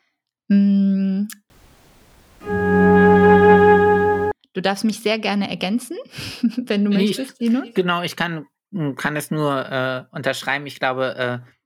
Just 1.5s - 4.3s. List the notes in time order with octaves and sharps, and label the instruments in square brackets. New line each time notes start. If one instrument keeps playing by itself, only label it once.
[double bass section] F#2 [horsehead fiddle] G#4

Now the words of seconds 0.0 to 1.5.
Hm,